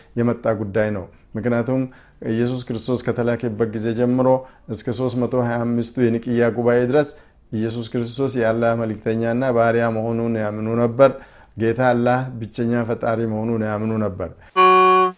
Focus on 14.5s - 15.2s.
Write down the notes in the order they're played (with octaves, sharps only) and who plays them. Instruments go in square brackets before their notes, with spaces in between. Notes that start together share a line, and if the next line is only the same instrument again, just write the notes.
[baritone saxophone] F#3